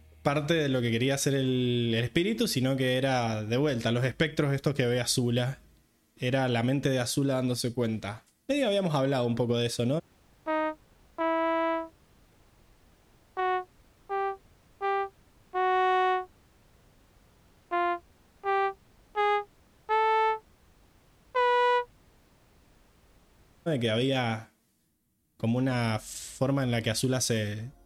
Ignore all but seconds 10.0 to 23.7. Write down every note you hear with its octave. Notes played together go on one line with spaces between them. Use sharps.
D#4
E4
F#4
G4
G4
F#4
F4
G4
G#4
A4
B4